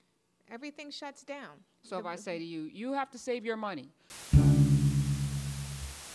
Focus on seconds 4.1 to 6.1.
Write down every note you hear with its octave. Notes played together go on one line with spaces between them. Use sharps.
C#2 D3